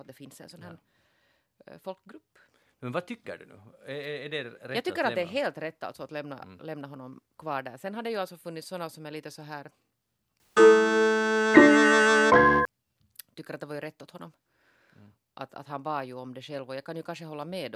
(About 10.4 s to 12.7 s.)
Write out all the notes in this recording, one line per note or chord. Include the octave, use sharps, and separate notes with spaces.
A3 E4 A4 D#6
D4 A#6 C7
D2 B4 F5 C6 G6 G#6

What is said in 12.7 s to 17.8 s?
tycker att det var ju rätt åt honom. Att, att han bad ju om det själv och jag kan ju kanske hålla med